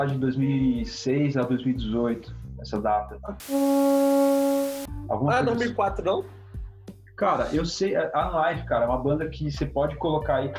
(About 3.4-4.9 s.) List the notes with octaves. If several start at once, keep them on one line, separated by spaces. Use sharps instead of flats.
C#4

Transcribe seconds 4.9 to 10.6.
Alguma ah, 2004 assim. não? Cara, eu sei, a Unlife, cara, é uma banda que você pode colocar aí que